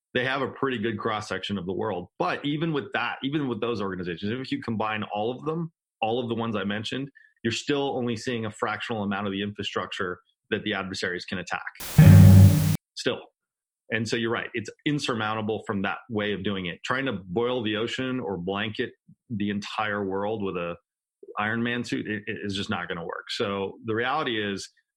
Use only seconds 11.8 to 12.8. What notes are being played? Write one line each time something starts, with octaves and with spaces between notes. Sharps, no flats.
G2 D#3 F#3